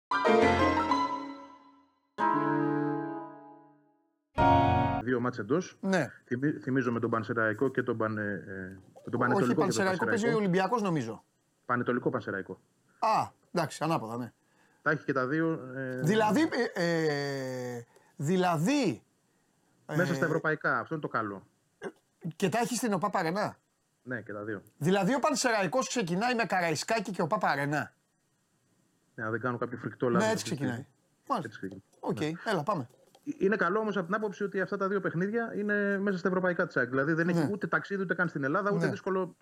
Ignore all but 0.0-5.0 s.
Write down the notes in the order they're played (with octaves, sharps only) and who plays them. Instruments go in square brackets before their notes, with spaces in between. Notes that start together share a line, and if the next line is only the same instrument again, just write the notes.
[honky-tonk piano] B5 D6 F6 G6
A3 A#3 F4 A4 A#4 D#5
F1 F2 B6
C#4 D#4 C5
A#5 E6
C#4 B5
[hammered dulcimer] G#3 D#4 E4
[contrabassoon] D3
[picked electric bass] F#1 F2 A#2 [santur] A#3 [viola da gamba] C#4 [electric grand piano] D#5 F5 F#5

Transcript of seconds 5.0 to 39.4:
δύο μάτσε εντός. Ναι. θυμίζω με τον Πανσεραϊκό και τον, Πανε, ε, με τον Πανετολικό. Όχι, και τον Πανσεραϊκό παίζει ο Ολυμπιακός νομίζω. Πανετολικό Πανσεραϊκό. Α, εντάξει, ανάποδα, ναι. Τα έχει και τα δύο. Ε, Δηλαδή, ε, ε, δηλαδή μέσα ε, στα ευρωπαϊκά. Αυτό είναι το καλό. και τα έχει στην OPAP Arena. Ναι, και τα δύο. Δηλαδή ο Πανσεραϊκός ξεκινάει με Καραϊσκάκη και OPAP Arena. Ναι, αν δεν κάνω κάποιο φρικτό Ναι, λάθο. έτσι ξεκινάει. Μάλιστα. Έτσι ξεκινάει. Οκ, έλα πάμε. Είναι καλό όμως από την άποψη ότι αυτά τα δύο παιχνίδια είναι μέσα στα ευρωπαϊκά της ΑΕΚ. Δηλαδή δεν έχει Ναι. ούτε ταξίδι ούτε καν στην Ελλάδα, ούτε Ναι. δύσκολο.